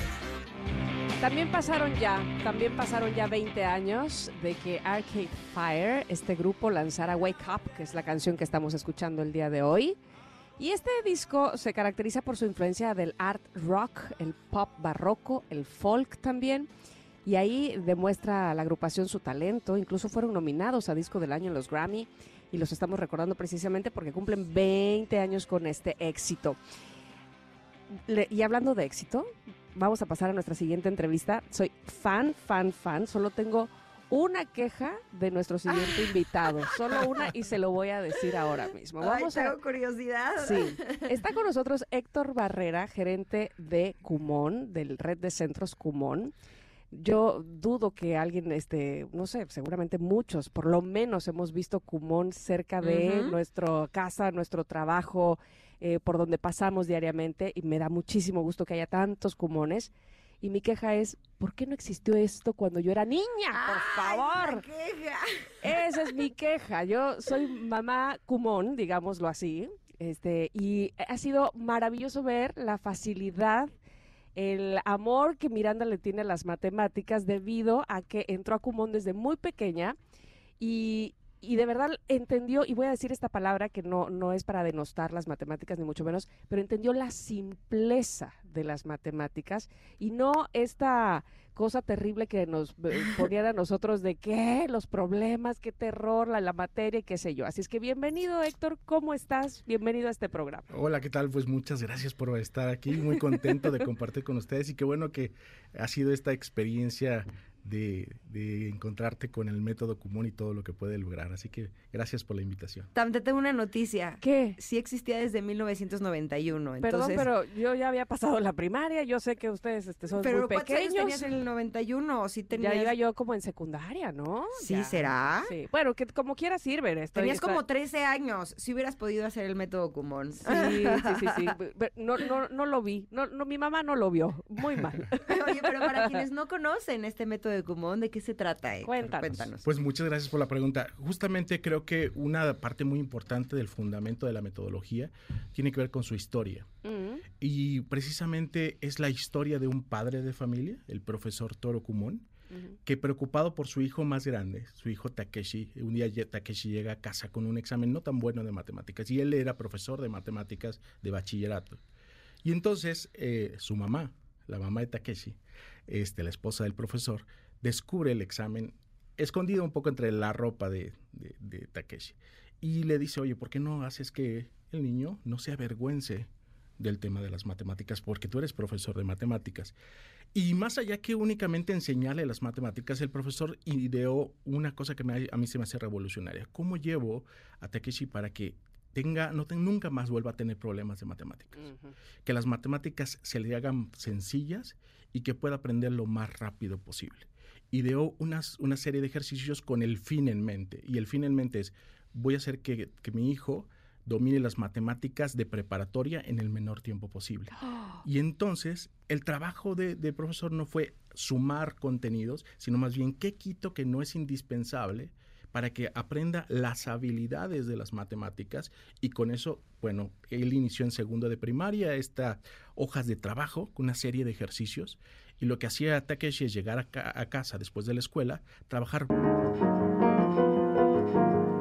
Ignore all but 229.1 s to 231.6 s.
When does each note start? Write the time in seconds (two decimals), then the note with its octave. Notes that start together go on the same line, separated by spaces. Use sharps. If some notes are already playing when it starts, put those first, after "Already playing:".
Already playing: D#2 D3 G#3 D#4
229.23 D3 G#3 D#4
229.42 G#2
229.61 F#3 A#3 D#4
229.80 G#2
230.00 F#3 A#3 D#4
230.18 F3
230.37 B3 F4 B4
230.57 F3
230.75 B3 F4 B4
230.94 G#2
231.14 D#3 F#3 A#3 F4
231.33 G#2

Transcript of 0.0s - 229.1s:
También pasaron ya, también pasaron ya 20 años de que Arcade Fire, este grupo, lanzara Wake Up, que es la canción que estamos escuchando el día de hoy. Y este disco se caracteriza por su influencia del art rock, el pop barroco, el folk también. Y ahí demuestra la agrupación su talento. Incluso fueron nominados a Disco del Año en los Grammy. Y los estamos recordando precisamente porque cumplen 20 años con este éxito. Y hablando de éxito, vamos a pasar a nuestra siguiente entrevista. Soy fan, fan, fan. Solo tengo una queja de nuestro siguiente invitado. Solo una y se lo voy a decir ahora mismo. Vamos Ay, a... curiosidad. Sí. Está con nosotros Héctor Barrera, gerente de Cumón, del Red de Centros Cumón. Yo dudo que alguien, este, no sé, seguramente muchos, por lo menos hemos visto Cumón cerca de Ujú. nuestra casa, nuestro trabajo, eh, por donde pasamos diariamente y me da muchísimo gusto que haya tantos Cumones. Y mi queja es, ¿por qué no existió esto cuando yo era niña? Por favor. queja. Esa es mi queja. Yo soy mamá cumón, digámoslo así, este, y ha sido maravilloso ver la facilidad, el amor que Miranda le tiene a las matemáticas debido a que entró a Cumón desde muy pequeña y, y de verdad entendió, y voy a decir esta palabra que no, no es para denostar las matemáticas ni mucho menos, pero entendió la simpleza de las matemáticas y no esta cosa terrible que nos eh, ponían a nosotros de qué, los problemas, qué terror, la, la materia y qué sé yo. Así es que bienvenido Héctor, ¿cómo estás? Bienvenido a este programa. Hola, ¿qué tal? Pues muchas gracias por estar aquí, muy contento de compartir con ustedes y qué bueno que ha sido esta experiencia de, de encontrarte con el método común y todo lo que puede lograr. Así que gracias por la invitación. Tam, te tengo una noticia. ¿Qué? Sí existía desde 1991. Entonces, Perdón, pero yo ya había pasado la primaria, yo sé que ustedes este, son ¿Pero muy ¿cuántos años pequeños. tenías en el 91? ¿O sí tenías... Ya iba yo como en secundaria, ¿no? ¿Sí Ya. será? Sí. Bueno, que como quiera sirven. estoy- Tenías como 13 años. Si hubieras podido hacer el método Kumon. Sí, sí, sí, sí. Pero No, no, no lo vi. No, no, mi mamá no lo vio. Muy mal. Oye, pero para quienes no conocen este método de Kumon, ¿de qué se trata? Héctor? Cuéntanos. Pues muchas gracias por la pregunta. Justamente creo que una parte muy importante del fundamento de la metodología tiene que ver con su historia. Mm. Y precisamente es la historia de un padre de familia, el profesor Toro Kumon, que preocupado por su hijo más grande, su hijo Takeshi, un día Takeshi llega a casa con un examen no tan bueno de matemáticas y él era profesor de matemáticas de bachillerato. Y entonces eh, su mamá, la mamá de Takeshi, este, la esposa del profesor, descubre el examen escondido un poco entre la ropa de, Takeshi y le dice, oye, ¿por qué no haces que el niño no se avergüence del tema de las matemáticas? Porque tú eres profesor de matemáticas. Y más allá que únicamente enseñarle las matemáticas, el profesor ideó una cosa que me- a mí se me hace revolucionaria. ¿Cómo llevo a Takeshi para que tenga, no te- nunca más vuelva a tener problemas de matemáticas? Que las matemáticas se le hagan sencillas y que pueda aprender lo más rápido posible. Ideó unas, una serie de ejercicios con el fin en mente. Y el fin en mente es, voy a hacer que, que mi hijo domine las matemáticas de preparatoria en el menor tiempo posible. Y entonces el trabajo de, de profesor no fue sumar contenidos, sino más bien qué quito que no es indispensable para que aprenda las habilidades de las matemáticas y con eso, bueno, él inició en segundo de primaria estas hojas de trabajo con una serie de ejercicios y lo que hacía Takeshi es llegar a, a casa después de la escuela, trabajar